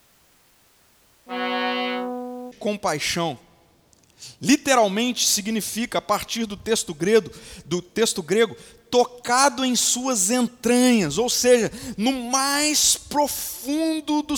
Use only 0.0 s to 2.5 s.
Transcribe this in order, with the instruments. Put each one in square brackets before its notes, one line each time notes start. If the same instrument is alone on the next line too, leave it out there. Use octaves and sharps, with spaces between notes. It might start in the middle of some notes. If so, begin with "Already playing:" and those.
[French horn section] F#3 [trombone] B3